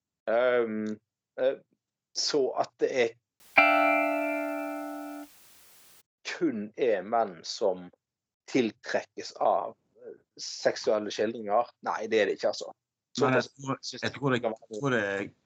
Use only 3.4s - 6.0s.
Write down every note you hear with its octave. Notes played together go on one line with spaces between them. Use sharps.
D4 E5 F5 G5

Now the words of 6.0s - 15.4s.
kun er menn som tiltrekkes av eh, seksuelle skildringer. Nei, det er det ikke, altså. Så Men jeg, tror- jeg, tror det, jeg tror det er